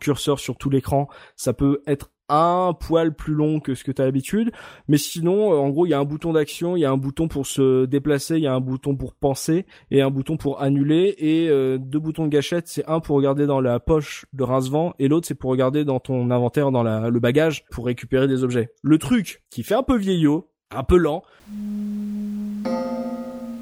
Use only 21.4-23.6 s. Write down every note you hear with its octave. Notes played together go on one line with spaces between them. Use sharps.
G#3
F3 A#3 B3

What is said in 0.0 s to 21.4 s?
curseur sur tout l'écran ça peut être un poil plus long que ce que tu as l'habitude. Mais sinon euh, en gros il y a un bouton d'action il y a un bouton pour se déplacer il y a un bouton pour penser et un bouton pour annuler. Et euh, deux boutons de gâchette c'est un pour regarder dans la poche de Rincevent et l'autre c'est pour regarder dans ton inventaire dans la, le bagage pour récupérer des objets. Le truc qui fait un peu vieillot un peu lent